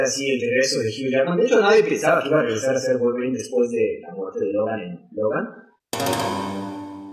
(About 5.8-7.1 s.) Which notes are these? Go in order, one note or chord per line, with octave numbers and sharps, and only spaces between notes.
G2
C#3
F#2
G#2
G2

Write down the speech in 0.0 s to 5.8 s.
así el regreso de Hugh Jackman, de hecho nadie pensaba que iba a regresar a ser Wolverine después de la muerte de Logan en Logan,